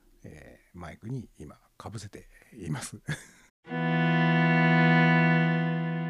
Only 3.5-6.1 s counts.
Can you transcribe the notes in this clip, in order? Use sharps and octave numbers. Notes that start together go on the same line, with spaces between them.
E3 B3 F4